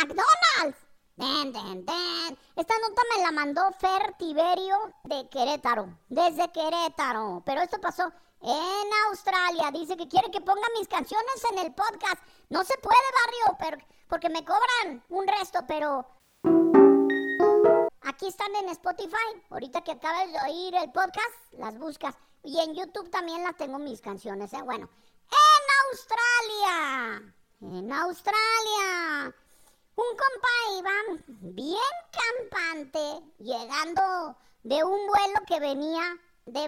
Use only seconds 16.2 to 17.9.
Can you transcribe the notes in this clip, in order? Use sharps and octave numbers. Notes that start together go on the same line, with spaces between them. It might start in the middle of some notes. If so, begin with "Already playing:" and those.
E4 F#4
C#4 G4 A5
A#6
F4 G#4
A#4 E5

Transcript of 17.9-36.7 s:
aquí están en Spotify. Ahorita que acabas de oír el podcast, las buscas. Y en YouTube también las tengo mis canciones, ¿eh? Bueno, en Australia. En Australia. Un compa iba bien campante, llegando de un vuelo que venía de